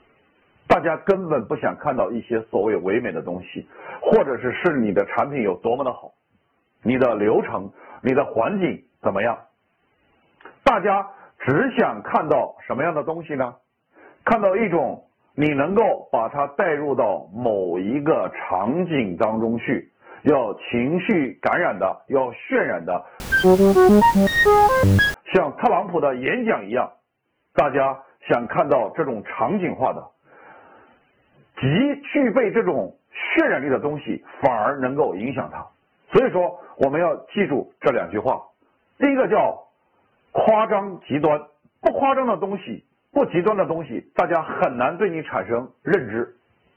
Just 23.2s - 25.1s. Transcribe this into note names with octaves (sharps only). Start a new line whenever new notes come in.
G6
F#3
G3
F#4
G#3
A#5
G3
A#6
G#4
C5
G2
G#6